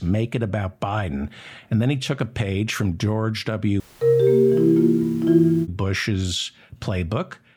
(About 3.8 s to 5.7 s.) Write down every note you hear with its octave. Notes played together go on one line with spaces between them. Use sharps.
C3 A#4
G4
A#3
E3
E4
A#3 F4
G2
E4
E3 F4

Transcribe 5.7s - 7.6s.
Bush's playbook